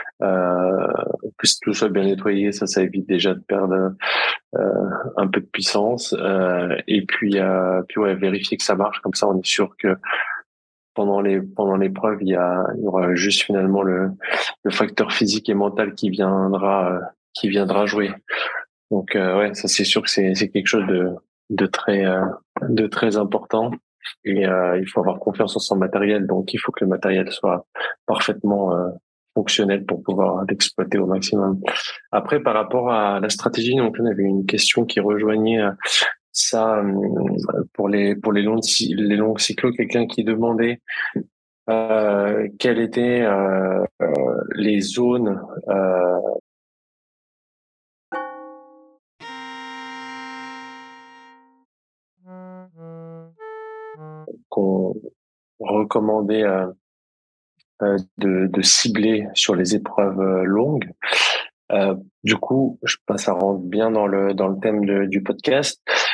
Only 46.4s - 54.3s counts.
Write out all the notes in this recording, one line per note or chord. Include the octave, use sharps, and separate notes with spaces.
C#4 D#4 C5 E5 G#5 C#6
C4 A#4
F#3
E3
A4
D#3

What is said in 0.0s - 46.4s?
euh, que tout soit bien nettoyé, ça, ça évite déjà de perdre un peu de puissance. et puis, puis ouais, vérifier que ça marche, comme ça, on est sûr que pendant les pendant l'épreuve, il y, a, il y aura juste finalement le, le facteur physique et mental qui viendra qui viendra jouer. Donc ouais, ça c'est sûr que c'est c'est quelque chose de de très euh, de très important et euh, il faut avoir confiance en son matériel donc il faut que le matériel soit parfaitement euh, fonctionnel pour pouvoir l'exploiter au maximum. Après par rapport à la stratégie donc on avait une question qui rejoignait ça pour les pour les longs les longs cyclos quelqu'un qui demandait euh, quelles étaient euh, les zones euh,